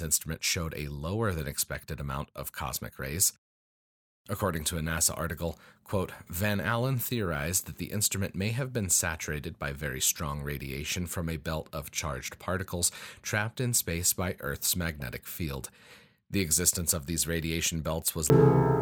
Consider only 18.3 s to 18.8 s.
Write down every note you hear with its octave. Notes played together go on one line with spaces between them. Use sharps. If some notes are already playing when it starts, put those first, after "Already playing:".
Already playing: C#2 C3 E3 A4
G#4